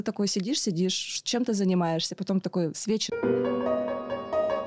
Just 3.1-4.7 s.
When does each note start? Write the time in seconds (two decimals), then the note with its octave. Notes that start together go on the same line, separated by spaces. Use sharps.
3.12 A#4
3.23 B2 G3 A#3 B4
3.45 C#5
3.61 C#5
3.66 D#5
3.88 C#5
4.10 C#5
4.33 D#5
4.50 C#5